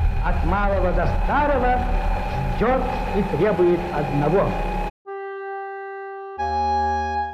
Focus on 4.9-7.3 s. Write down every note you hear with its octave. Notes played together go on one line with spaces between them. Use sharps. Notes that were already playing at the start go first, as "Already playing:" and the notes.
G4
D#2 G#5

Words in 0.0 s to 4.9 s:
от малого до старого ждет и требует одного–